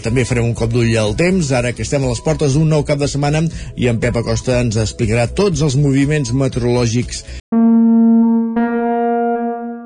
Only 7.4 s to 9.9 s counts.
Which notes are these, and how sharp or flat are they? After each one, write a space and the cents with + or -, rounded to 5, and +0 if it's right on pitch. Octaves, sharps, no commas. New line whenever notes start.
A#3 -35
A#3 +15